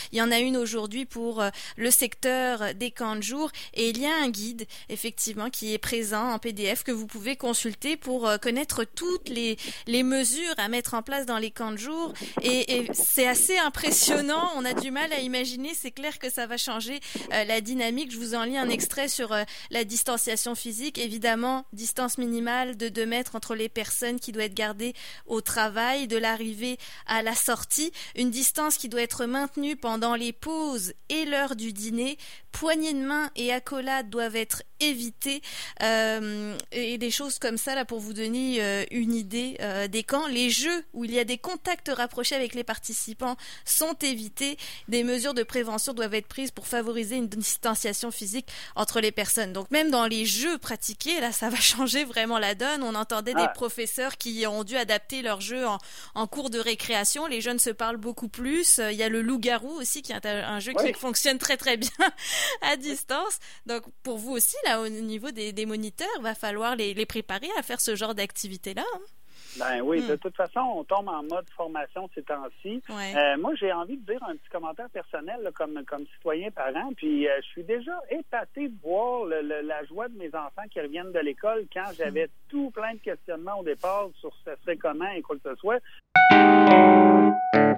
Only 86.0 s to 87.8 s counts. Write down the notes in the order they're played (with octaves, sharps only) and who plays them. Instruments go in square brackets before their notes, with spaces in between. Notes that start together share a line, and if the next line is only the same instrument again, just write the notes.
[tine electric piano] F#5
[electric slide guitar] G#3 D#4 G4
[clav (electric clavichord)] F#3 G3
A2 D3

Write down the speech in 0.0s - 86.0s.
Il y en a une aujourd'hui pour le secteur des camps de jour. Et il y a un guide, effectivement, qui est présent en PDF que vous pouvez consulter pour connaître toutes les, les à mettre en place dans les camps de jour et, c'est assez impressionnant. On a du mal à imaginer. C'est clair que ça va changer euh, la dynamique. Je vous en lis un extrait sur euh, la distanciation physique. Évidemment, distance minimale de 2 mètres entre les personnes qui doit être gardée au travail, de l'arrivée à la sortie. Une distance qui doit être maintenue pendant les pauses et l'heure du dîner. Poignées de main et accolades doivent être évitées. Euh, et des choses comme ça là pour vous donner une idée des quand les jeux où il y a des contacts rapprochés avec les participants sont évités. Des mesures de prévention doivent être prises pour favoriser une distanciation physique entre les personnes. Donc même dans les jeux pratiqués, là, ça va changer vraiment la donne. On entendait des professeurs qui ont dû adapter leurs jeux en, cours de récréation. Les jeunes se parlent beaucoup plus. Il y a le loup-garou aussi, qui est un, jeu qui fonctionne très très bien à distance. Donc pour vous aussi, là, au niveau des, moniteurs, va falloir les, préparer à faire ce genre d'activité-là. Hein? Ben oui, de hmm. toute façon, on tombe en mode formation ces temps-ci. Euh, moi, j'ai envie de dire un petit commentaire personnel comme, comme citoyen parent. Puis euh, je suis déjà épaté de voir la joie de mes enfants qui reviennent de l'école quand j'avais hmm. tout plein de questionnements au départ sur ce serait comment et quoi que ce soit.